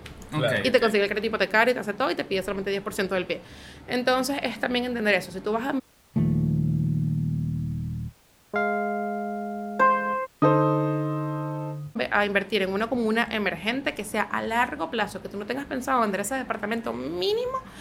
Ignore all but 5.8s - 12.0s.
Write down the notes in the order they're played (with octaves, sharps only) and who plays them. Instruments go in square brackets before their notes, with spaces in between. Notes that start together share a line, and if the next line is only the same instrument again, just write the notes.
[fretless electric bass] D#1 D#2 F3 A3
[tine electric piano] G#3 F5
[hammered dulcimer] C5
[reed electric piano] D3 D#6 [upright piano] D#4 A4 C5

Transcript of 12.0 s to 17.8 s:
a invertir en una comuna emergente que sea a largo plazo, que tú no tengas pensado vender ese departamento mínimo